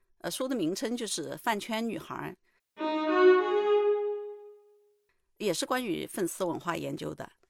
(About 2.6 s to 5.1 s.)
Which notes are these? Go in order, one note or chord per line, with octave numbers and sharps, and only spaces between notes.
D#4
F#4
G#4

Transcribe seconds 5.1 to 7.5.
也是关于粉丝文化研究的。